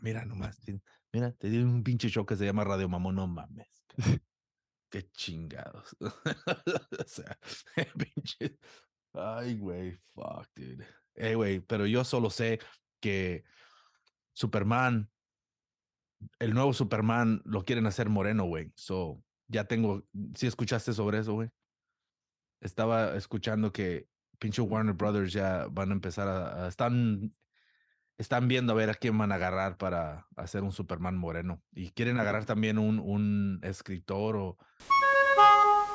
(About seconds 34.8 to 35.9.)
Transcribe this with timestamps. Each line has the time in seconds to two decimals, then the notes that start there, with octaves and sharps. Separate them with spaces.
34.91 C#6
35.02 C#5
35.14 C#5
35.26 C#5
35.37 G#4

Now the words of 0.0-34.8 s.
Mira nomás. Mira, te dio un pinche show que se llama Radio Mamón, no mames. Qué chingados. o sea, pinche. Ay, güey, fuck, dude. Hey, güey, pero yo solo sé que Superman, el nuevo Superman, lo quieren hacer moreno, güey. So, ya tengo, si escuchaste sobre eso, güey. Estaba escuchando que pinche Warner Brothers ya van a empezar a, a- están, están viendo a ver a quién van a agarrar para hacer un Superman moreno. Y quieren agarrar también un, un escritor o